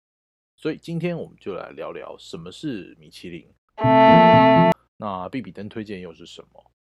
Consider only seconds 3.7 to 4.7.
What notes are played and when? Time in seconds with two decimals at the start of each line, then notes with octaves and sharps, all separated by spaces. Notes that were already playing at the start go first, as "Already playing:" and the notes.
3.83 C3 A3
4.08 F3 A#3
4.33 C3
4.56 F3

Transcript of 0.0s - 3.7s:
所以今天我们就来聊聊什么是米其林，